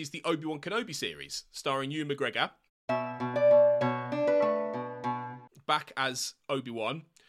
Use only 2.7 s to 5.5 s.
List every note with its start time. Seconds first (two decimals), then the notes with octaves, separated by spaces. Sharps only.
2.89 B2 E5
3.20 B2
3.36 D5
3.51 B2
3.81 B2 C#5
4.12 D4
4.27 B4
4.42 A3
4.74 B2
5.04 B2